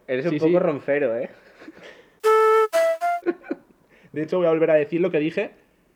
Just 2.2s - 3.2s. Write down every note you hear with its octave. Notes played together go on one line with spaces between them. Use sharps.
A4
E5
F5